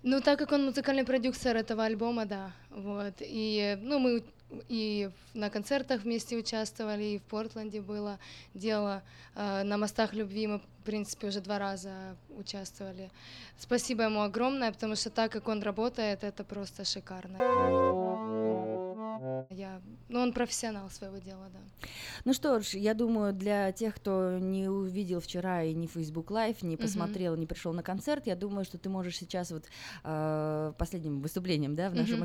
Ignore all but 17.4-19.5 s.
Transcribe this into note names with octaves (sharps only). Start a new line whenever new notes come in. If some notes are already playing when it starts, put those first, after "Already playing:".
Already playing: B3 C5
F#2
F#3
A3
A2
F#3
F#3
A3
C3